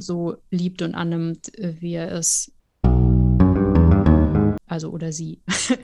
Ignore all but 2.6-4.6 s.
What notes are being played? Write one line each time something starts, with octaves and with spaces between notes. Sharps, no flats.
B1
F#2
G2
E2
G2
D#2
G#2